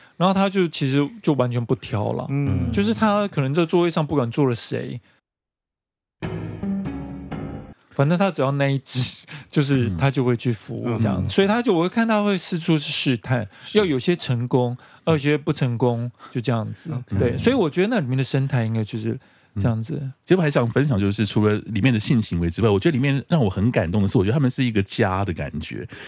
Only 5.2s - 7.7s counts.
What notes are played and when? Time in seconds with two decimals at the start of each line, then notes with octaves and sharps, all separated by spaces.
6.22 G#1 E2 G#2 B2
6.63 G3
6.85 C#2 D3 F#3 C#4
7.31 G#1 D2 G2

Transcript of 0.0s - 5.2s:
然后他就其实就完全不挑了，嗯，就是他可能在座位上不管坐了谁，